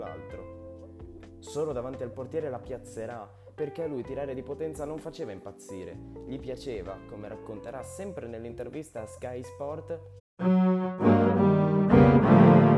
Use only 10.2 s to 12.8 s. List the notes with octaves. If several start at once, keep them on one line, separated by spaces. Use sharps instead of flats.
F#3
G2 F#3 G#3 A#3
D#3 G3
B1 F2 C#3 G3 A#3 B3
A2 D3 F3 G3 A3 A#3